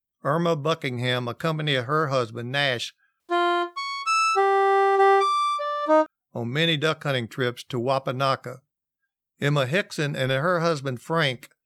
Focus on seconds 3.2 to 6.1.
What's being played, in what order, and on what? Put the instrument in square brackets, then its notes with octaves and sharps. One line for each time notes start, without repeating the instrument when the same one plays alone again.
[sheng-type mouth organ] F4
C#6
E6
G4
G4
D6
D5
D#4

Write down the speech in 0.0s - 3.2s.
Irma Buckingham accompanied her husband Nash